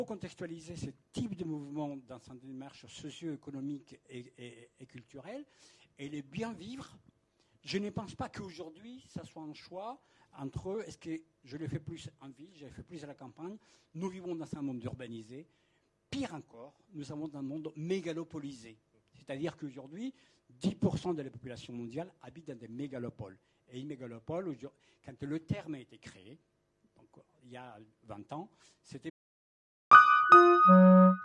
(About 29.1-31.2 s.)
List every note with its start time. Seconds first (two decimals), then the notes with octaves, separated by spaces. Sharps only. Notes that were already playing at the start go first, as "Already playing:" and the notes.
29.91 D6 D#6 F#6
30.32 F4 D#6
30.67 F#3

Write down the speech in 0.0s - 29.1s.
contextualiser ce type de mouvement dans une démarche socio-économique et, et, culturelle et les bien vivre. Je ne pense pas qu'aujourd'hui, ça soit un choix entre est-ce que je le fais plus en ville, je le fais plus à la campagne? Nous vivons dans un monde urbanisé. Pire encore, nous sommes dans un monde mégalopolisé. C'est-à-dire qu'aujourd'hui, 10% de la population mondiale habite dans des mégalopoles. Et une mégalopole, quand le terme a été créé, donc, il y a 20 ans, c'était